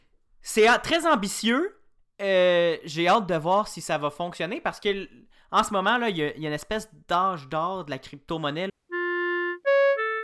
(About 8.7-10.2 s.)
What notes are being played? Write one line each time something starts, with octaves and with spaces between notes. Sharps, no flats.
F4
C#5
A4